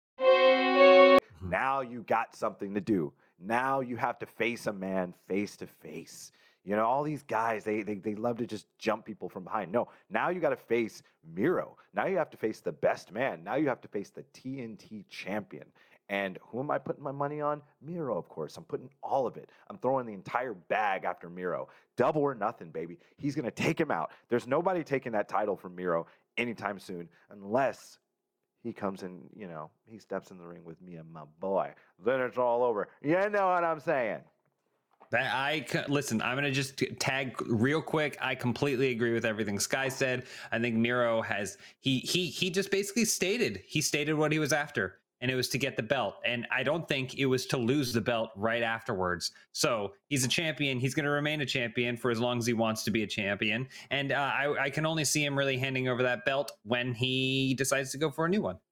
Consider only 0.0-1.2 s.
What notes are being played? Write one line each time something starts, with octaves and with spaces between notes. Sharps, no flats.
C4 F#4 C5
C#5